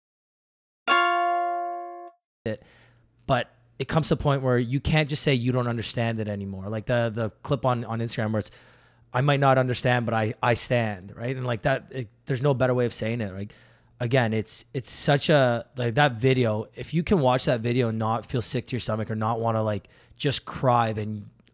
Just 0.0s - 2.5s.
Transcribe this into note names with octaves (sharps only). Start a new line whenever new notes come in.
F4 C#5 F5